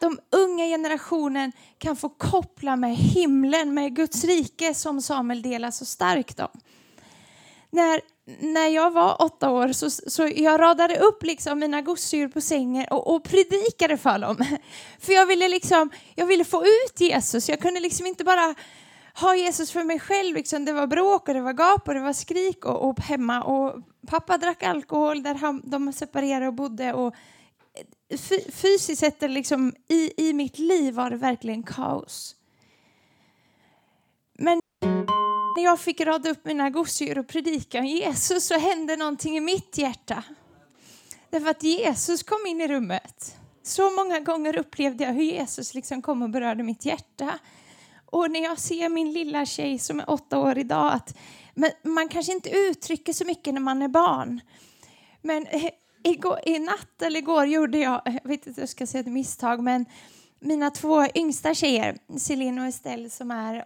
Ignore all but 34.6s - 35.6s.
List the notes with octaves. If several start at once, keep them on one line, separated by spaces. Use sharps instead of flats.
F#3 G#3
G#3 C6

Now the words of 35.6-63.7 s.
när jag fick rada upp mina gosedjur och predika om Jesus så hände någonting i mitt hjärta. Därför att Jesus kom in i rummet. Så många gånger upplevde jag hur Jesus liksom kom och berörde mitt hjärta. Och när jag ser min lilla tjej som är åtta år idag, att man kanske inte uttrycker så mycket när man är barn. Men eh, igår, i natt eller igår gjorde jag, jag vet inte jag ska säga ett misstag, men mina två yngsta tjejer, Celine och Estelle som är